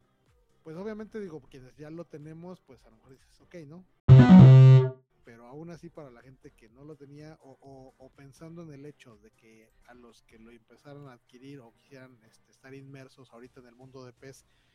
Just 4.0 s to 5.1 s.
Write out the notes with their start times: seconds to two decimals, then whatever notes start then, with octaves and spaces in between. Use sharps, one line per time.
4.09 C3
4.19 B3
4.29 F#3
4.39 C3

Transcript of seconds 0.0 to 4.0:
Pues obviamente digo, quienes ya lo tenemos, pues a lo mejor dices, ok, ¿no?